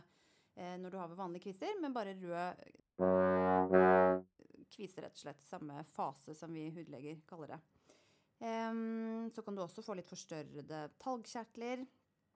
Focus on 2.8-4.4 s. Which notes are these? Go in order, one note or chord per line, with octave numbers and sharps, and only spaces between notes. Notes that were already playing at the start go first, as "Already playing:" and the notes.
F#2
F#2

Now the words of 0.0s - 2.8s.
eh, når du har vanlige kviser, men bare røde